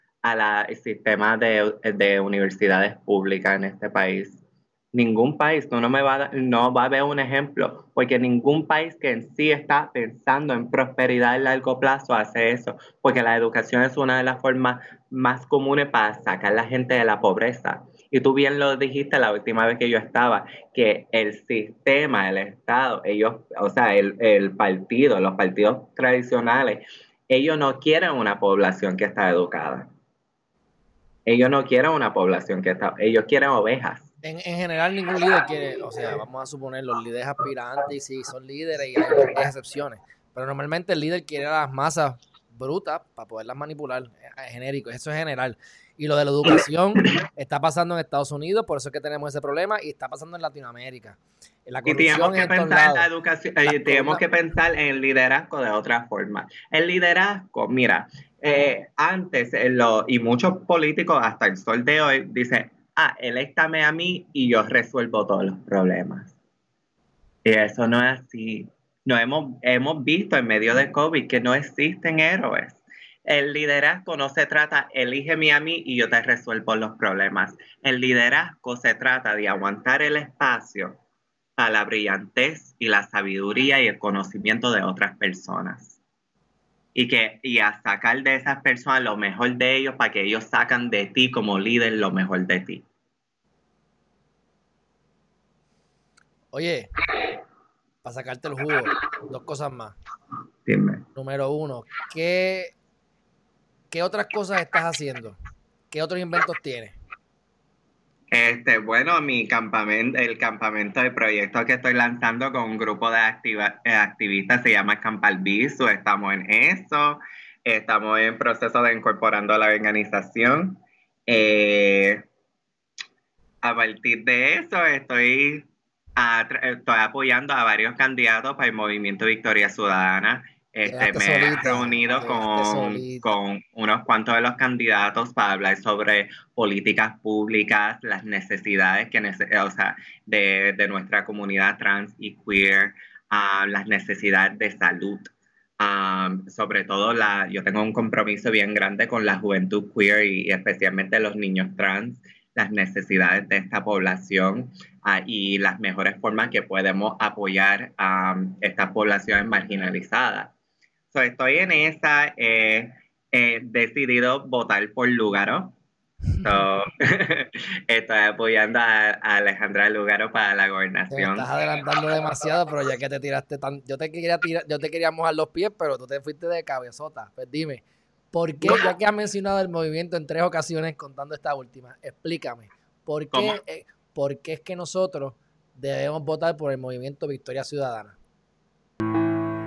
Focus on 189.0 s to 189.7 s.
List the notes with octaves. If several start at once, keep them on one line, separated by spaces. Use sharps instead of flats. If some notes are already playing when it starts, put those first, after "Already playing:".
Already playing: A2 E3
E3